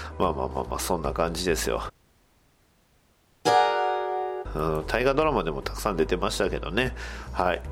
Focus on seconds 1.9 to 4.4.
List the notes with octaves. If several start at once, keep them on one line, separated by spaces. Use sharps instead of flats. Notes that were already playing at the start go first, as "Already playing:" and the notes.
F#4 G#4 A#4 D5 D#5 F#5